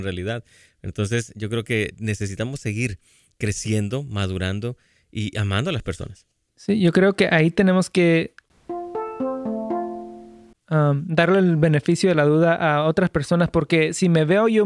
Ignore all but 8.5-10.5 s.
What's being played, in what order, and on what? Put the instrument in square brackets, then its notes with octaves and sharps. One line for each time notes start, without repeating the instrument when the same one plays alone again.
[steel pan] F4
A4
C4
A3
F4